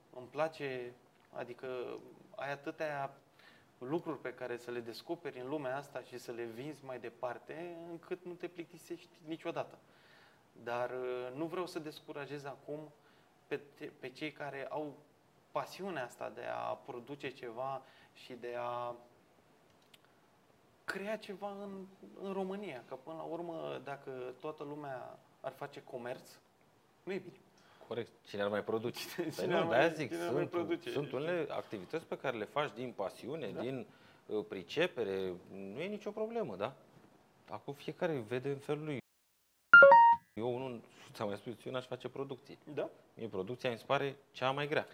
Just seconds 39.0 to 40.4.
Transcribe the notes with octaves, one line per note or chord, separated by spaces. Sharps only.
F6
C#5
A#5